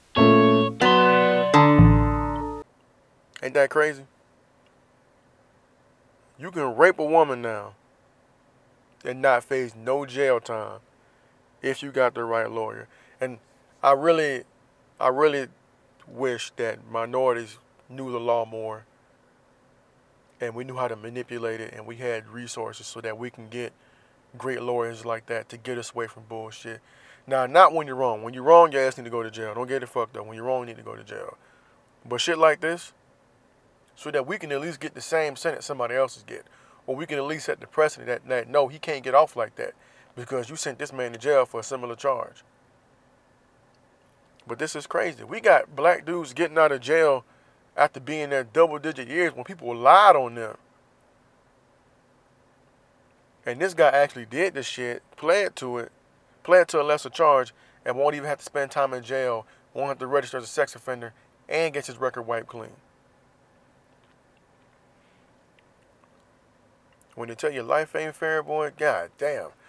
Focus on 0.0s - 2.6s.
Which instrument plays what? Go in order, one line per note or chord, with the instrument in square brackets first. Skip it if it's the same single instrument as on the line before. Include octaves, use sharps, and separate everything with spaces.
[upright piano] A#2 A3 C#4 [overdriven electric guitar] C#5
[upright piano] F#3 [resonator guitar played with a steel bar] B3 [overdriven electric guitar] D5 C6
[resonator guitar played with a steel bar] D3 [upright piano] A5 A#5 D#6
[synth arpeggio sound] A1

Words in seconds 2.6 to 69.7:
Ain't that crazy? You can rape a woman now and not face no jail time if you got the right lawyer. And I really, I really wish that minorities knew the law more and we knew how to manipulate it and we had resources so that we can get great lawyers like that to get us away from bullshit. Now, not when you're wrong. When you're wrong, your ass need to go to jail. Don't get it fucked up. When you're wrong, you need to go to jail. But shit like this, so that we can at least get the same sentence somebody else is get. Or we can at least set the precedent that, that no, he can't get off like that because you sent this man to jail for a similar charge. But this is crazy. We got black dudes getting out of jail after being there double digit years when people lied on them. And this guy actually did this shit, pled to it, pled to a lesser charge, and won't even have to spend time in jail, won't have to register as a sex offender, and gets his record wiped clean. When they tell you life ain't fair, boy, god damn.